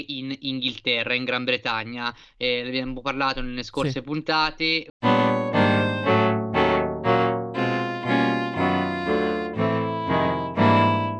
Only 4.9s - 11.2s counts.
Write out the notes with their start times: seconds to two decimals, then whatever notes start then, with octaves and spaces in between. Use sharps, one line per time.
5.02 A#2 G3 B3 D4 C#5
5.53 G#2 D#3 G3 A#3 D4 C5
6.03 A2 F#3 A3 C#4
6.53 D#2 D#3 F#3 A3 C#4
7.04 A#2 F#3 A#3 C#4
7.54 B2 G#3 C4 F4
8.04 B2 G3 A#3 C#4 F4
8.54 F#2 D#3 F#3 B3 F4
9.05 D2 D3 F#3
9.55 A2 E3 A3 C4 E4
10.06 F2 C3 D#3 G#3
10.56 G#2 E3 G3 A#3 D4 E4